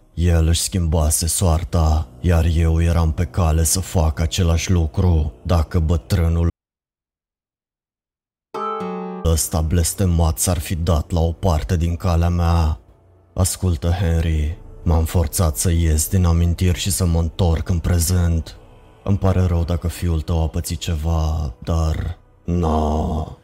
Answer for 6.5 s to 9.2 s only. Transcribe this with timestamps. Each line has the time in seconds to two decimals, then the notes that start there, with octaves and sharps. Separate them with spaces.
8.54 G#3 G4 A4
8.80 F#3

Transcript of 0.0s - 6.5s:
El își schimbase soarta, iar eu eram pe cale să fac același lucru, dacă bătrânul